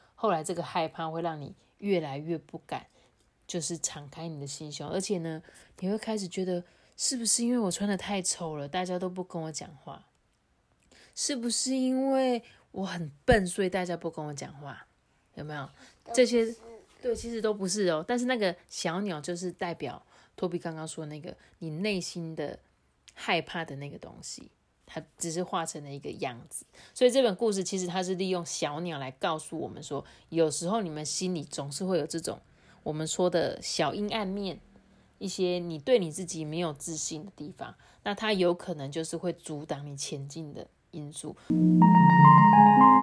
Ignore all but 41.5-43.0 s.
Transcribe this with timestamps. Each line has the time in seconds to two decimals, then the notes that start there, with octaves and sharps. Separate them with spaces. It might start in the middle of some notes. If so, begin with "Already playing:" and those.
Already playing: F3 A#3 D#4
41.62 F3
41.81 G#3 A#5
41.95 D3 A#5
42.10 A#5
42.19 D3
42.25 C6
42.38 G#3 A#5
42.53 G#3 G#5
42.66 A#5
42.77 C4 C6